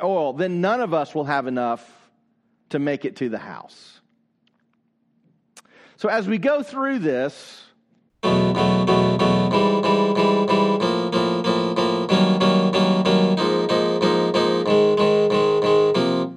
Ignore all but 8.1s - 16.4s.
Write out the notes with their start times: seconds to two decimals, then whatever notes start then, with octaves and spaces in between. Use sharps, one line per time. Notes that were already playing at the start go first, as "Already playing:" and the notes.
8.23 E2 B2 F#3 A3
8.55 E2 B2 F#3 A3
8.87 E2 B2 F#3 A3
9.19 E2 B2 F#3 A3
9.51 G#2 E3 G3
9.83 G#2 E3 G3
10.16 G#2 E3 G3
10.48 G#2 E3 G3
10.80 A2 F3 A#3
11.13 A2 F3 A#3
11.44 A2 F3 A#3
11.77 A2 F3 A#3
12.09 G2 D#3 F#3 A#3 C#4
12.41 G2 D#3 F#3 A#3 C#4
12.73 G2 D#3 F#3 A#3 C#4
13.05 G2 D#3 F#3 A#3 C#4
13.37 G#2 F3 A#3 D#4
13.69 G#2 F3 A#3 D#4
14.01 G#2 F3 A#3 D#4
14.34 G#2 F3 A#3 D#4
14.66 G#2 D#3 G#3
14.97 G#2 D#3 G#3
15.30 G#2 D#3 G#3
15.62 G#2 D#3 G#3
15.95 C3 F3 A#3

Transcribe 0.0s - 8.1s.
oil. Then none of us will have enough to make it to the house. So as we go through this,